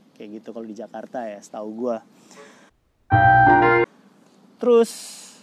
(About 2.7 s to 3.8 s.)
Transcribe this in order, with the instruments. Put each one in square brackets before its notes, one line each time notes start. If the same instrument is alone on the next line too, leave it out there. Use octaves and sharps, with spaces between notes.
[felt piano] B1 [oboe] G5
[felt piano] D4 F4 A#5
[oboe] F4 [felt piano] A#4